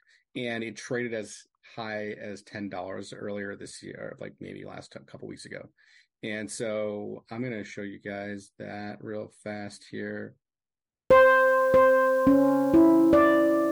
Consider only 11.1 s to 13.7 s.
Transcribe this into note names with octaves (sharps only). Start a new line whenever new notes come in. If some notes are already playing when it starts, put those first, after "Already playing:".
C5
C5
C#4
E4
D5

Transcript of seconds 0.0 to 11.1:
and it traded as high as ten dollars earlier this year, like maybe last couple weeks ago. And so I'm going to show you guys that real fast here.